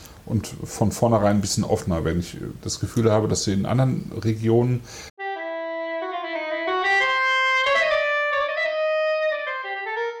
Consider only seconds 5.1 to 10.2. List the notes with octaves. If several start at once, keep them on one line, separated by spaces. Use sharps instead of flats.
G4
E4
F#4
F4
E4
D#4
E4
F#4
G4
C5
C#5
E5
D#5
D5
C#5
D5
D#5
E5
D#5
D5
C5
G4
G4
A4
A#4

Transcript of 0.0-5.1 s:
und von vornherein ein bisschen offener, wenn ich das Gefühl habe, dass sie in anderen Regionen